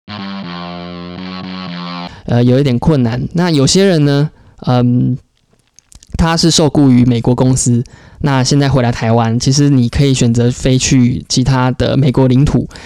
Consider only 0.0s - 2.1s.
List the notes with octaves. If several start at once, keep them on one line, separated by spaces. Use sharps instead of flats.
G#2
G2
F2
F#2
F#2
F2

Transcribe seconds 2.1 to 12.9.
呃有一点困难。那有些人呢，嗯，他是受雇于美国公司，那现在回来台湾，其实你可以选择飞去其他的美国领土，